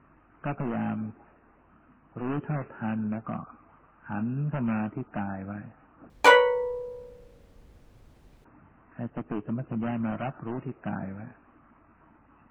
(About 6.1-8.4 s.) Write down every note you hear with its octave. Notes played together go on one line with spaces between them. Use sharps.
A#4 B4 C#5 B5